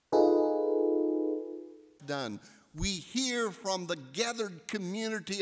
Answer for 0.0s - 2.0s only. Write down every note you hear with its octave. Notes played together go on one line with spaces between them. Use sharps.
D#4 F4 G#4 A4 B4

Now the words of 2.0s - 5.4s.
done. We hear from the gathered community